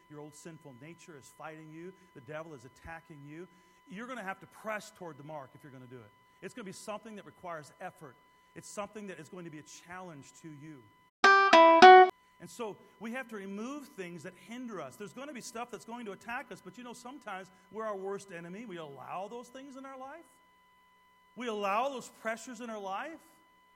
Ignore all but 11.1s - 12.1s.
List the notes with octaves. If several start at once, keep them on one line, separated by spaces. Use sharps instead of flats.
G4
E4
F#4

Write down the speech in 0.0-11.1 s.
Your old sinful nature is fighting you. The devil is attacking you. You're going to have to press toward the mark if you're going to do it. It's going to be something that requires effort. It's something that is going to be a challenge to you.